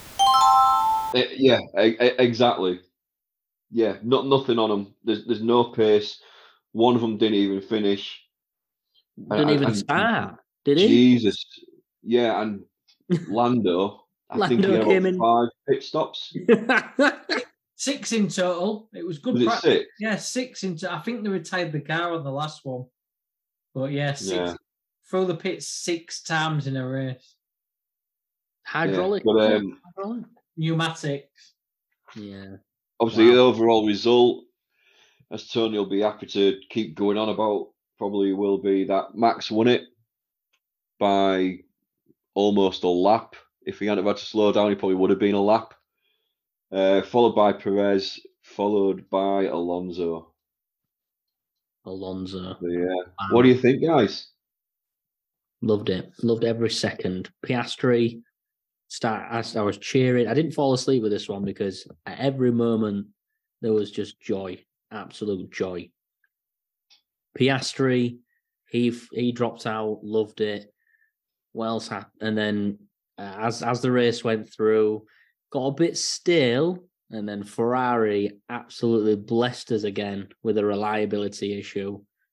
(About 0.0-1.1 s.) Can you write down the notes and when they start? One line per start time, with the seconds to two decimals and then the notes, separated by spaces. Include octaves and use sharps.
0.19 G5
0.27 C6
0.34 E6
0.41 A5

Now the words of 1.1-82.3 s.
eh, yeah, exactly. yeah, not nothing on them. There's there's no pace. One of them didn't even finish. Didn't And- even and- start, did he? Jesus, yeah, and Lando. I think he had came in- five pit stops. Six in total. It was good. Was it six? Yeah, six in. To- I think they retired the car on the last one. But yeah, six Yeah. through the pit six times in a race. Hydraulic. Yeah, but, um, Hydraulic? Pneumatics. Yeah. Obviously, Wow. the overall result, as Tony will be happy to keep going on about, probably will be that Max won it by almost a lap. If he hadn't had to slow down, he probably would have been a lap. Uh, followed by Perez, followed by Alonso. Alonso. Yeah. Wow. What do you think, guys? Loved it. Loved every second. Piastri start as I was cheering. I didn't fall asleep with this one because at every moment there was just joy, absolute joy. Piastri, he he dropped out, loved it. What else happened? And then uh, as as the race went through, got a bit stale, and then Ferrari absolutely blessed us again with a reliability issue.